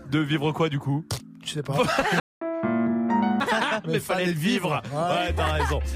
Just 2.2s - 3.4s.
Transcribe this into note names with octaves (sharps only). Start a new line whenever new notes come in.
E4
A#2
A#2
G#2 A#5
F#5